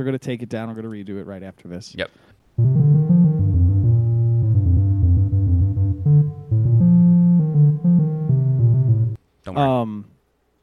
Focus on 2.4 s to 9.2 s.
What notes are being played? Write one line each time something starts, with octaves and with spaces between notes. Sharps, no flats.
A#2
C3
D#3
D3
D#3
F3
D#3
G2
F2
G2
A#2
A2
G2
F2
G2
F2
G2
G2
F2
G2
G2
D3
A2
A#2
F3
D#3
D3
F3
D#3
C3
A#2
C3
A2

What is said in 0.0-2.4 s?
We're gonna take it down. We're gonna redo it right after this. Yep.